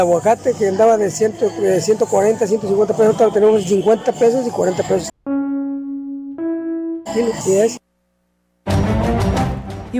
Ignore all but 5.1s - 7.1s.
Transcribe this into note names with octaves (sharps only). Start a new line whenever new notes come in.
C#4
E4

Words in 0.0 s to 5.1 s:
aguacate que andaba de, 100, de 140, 150 pesos, ahorita lo tenemos en 50 pesos y 40 pesos